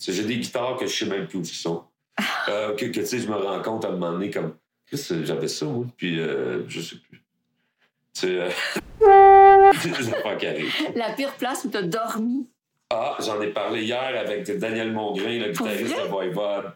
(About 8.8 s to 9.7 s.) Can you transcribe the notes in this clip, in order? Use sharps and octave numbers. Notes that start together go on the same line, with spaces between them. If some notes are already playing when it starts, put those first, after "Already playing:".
A4
G4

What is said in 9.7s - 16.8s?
affaires qui arrivent. La pire place où tu as dormi? Ah, j'en ai parlé hier avec Daniel Mongrain, le guitariste de Voivode.